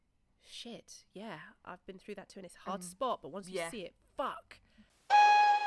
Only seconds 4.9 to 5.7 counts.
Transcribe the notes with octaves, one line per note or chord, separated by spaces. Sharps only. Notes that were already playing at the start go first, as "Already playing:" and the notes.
G#5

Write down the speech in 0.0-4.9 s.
"Shit, yeah, I've been through that too, and it's a hard to spot. But once you see it, fuck,